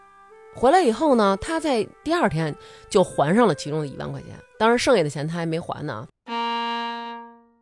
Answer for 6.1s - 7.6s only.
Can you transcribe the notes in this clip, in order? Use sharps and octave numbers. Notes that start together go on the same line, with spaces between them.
A#3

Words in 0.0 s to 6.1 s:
回来以后呢，他在第二天就还上了其中的一万块钱，当然剩下的钱他还没还呢。